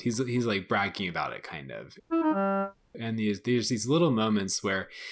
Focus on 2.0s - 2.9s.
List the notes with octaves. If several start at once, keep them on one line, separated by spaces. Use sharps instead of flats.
E4
D#4
G3